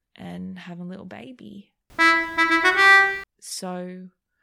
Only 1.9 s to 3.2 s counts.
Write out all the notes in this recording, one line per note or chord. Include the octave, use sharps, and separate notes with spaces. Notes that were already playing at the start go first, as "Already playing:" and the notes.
E4
E4
E4
F#4
G4